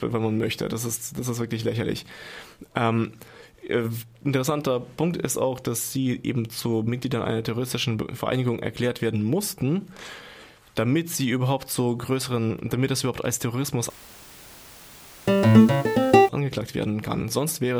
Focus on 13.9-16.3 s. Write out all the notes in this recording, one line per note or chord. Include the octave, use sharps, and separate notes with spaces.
G3
A2
A3
C#3
A4
C4
G4